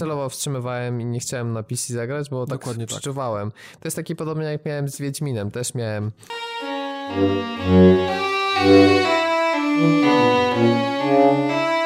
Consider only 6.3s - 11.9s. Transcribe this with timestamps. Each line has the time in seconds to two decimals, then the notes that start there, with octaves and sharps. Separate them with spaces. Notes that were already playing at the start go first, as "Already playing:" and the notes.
Already playing: A#4
6.61 C#4
7.09 G2 A#3
7.58 F#2 C#4
8.08 G4
8.55 G2 F#4
9.05 E4
9.54 D4
9.77 E3
10.03 C#3 B3
10.18 A#2
10.35 G2
10.51 A#2 C#4
10.99 C#3 D4
11.49 E4